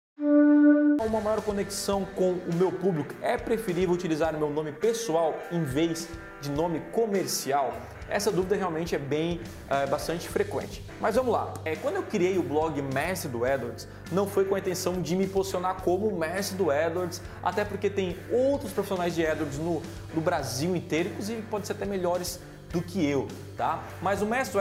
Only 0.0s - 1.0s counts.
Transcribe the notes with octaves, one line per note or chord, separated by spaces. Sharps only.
D4